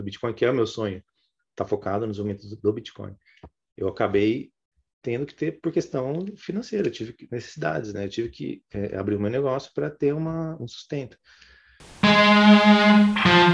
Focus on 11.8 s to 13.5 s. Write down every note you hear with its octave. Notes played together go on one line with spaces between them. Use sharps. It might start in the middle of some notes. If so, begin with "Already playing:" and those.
G#3
F3